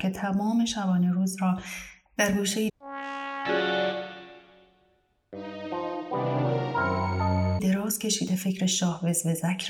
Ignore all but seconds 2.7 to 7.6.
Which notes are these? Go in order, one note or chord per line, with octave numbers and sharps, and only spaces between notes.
C#4
F#3 F4 G#4 A4 D5 F#5
G2 D#4
F3
C3 D#3 E3 G3 B3 D4
A#2 F#3 A#4
F#2 C4 E4 A#4 C#7
D#5 A5